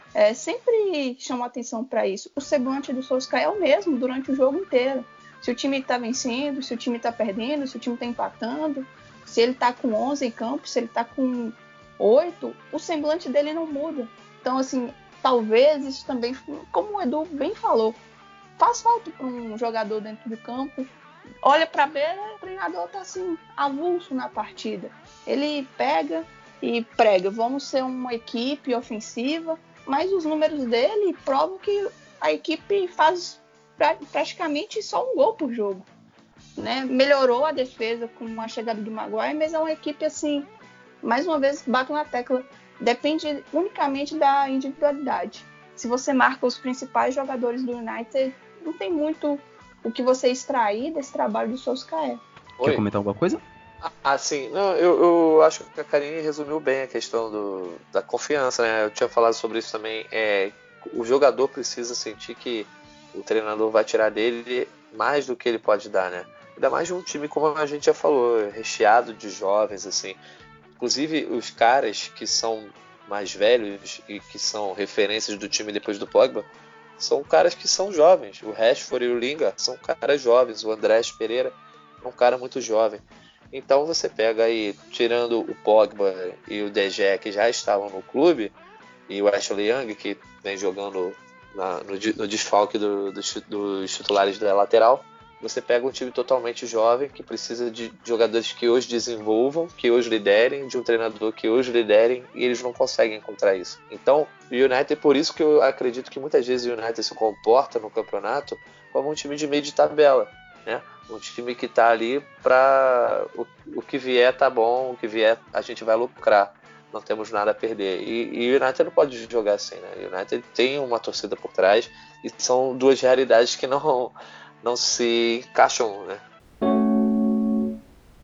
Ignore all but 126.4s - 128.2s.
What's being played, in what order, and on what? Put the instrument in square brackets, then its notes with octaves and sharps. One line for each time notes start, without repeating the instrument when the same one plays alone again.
[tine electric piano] A3 C#4 F#4 C#5